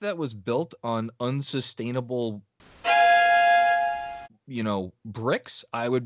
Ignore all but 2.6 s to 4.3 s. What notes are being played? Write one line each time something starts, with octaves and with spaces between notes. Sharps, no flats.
F5 G#5